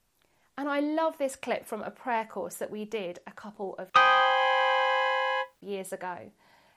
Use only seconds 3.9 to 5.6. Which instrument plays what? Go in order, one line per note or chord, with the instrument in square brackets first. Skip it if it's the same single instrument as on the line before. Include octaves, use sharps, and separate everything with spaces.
[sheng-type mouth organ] C5 G#5 B5 [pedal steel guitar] G5 D#6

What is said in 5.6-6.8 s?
years ago.